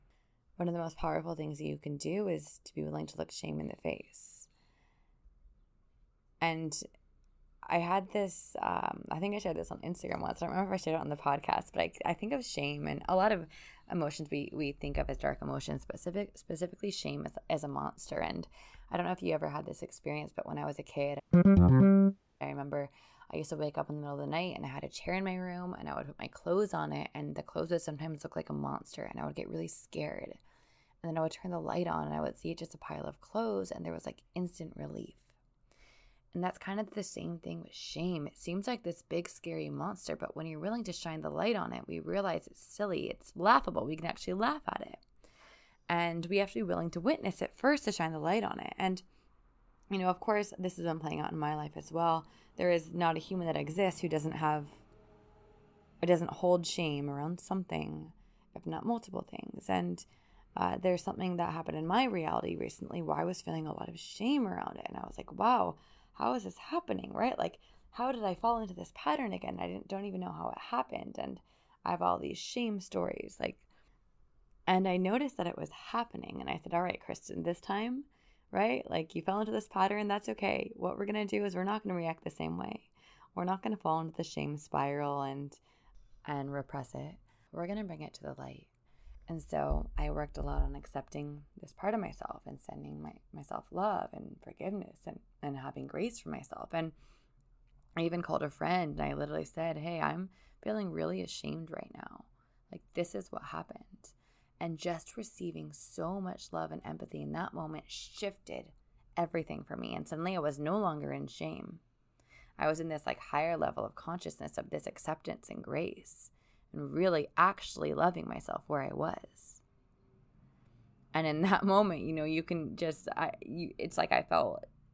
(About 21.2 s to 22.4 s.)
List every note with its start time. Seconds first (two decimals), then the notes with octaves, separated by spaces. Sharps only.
21.33 F3
21.45 G3
21.57 F2
21.68 C3
21.80 G3